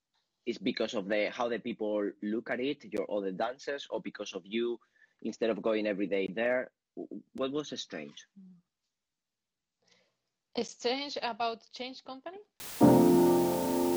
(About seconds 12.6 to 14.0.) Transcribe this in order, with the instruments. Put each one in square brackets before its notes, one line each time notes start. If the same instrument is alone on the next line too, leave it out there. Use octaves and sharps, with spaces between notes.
[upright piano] F2 C3 F3 A#3 D4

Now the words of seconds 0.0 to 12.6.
Is because of the how the people look at it, your other dancers, or because of you instead of going every day there? What was strange? Strange about change company?